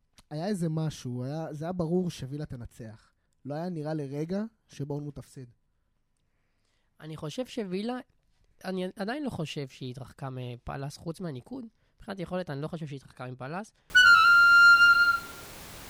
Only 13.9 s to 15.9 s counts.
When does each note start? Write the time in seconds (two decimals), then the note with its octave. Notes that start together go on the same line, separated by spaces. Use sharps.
13.95 F#6
14.04 F6
14.15 E6
14.24 F6